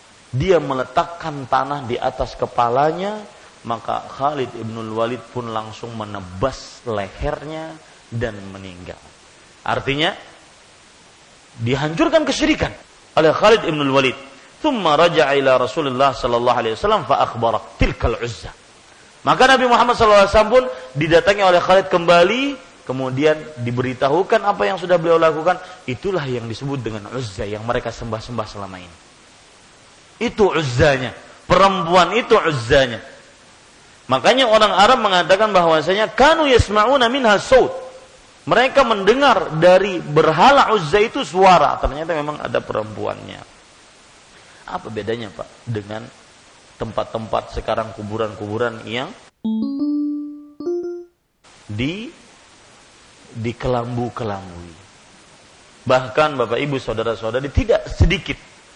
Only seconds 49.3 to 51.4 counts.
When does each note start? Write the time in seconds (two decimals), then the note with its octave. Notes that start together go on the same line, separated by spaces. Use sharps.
49.45 A3
49.62 C#4
49.79 D4
50.60 D4
50.66 F4
50.83 F4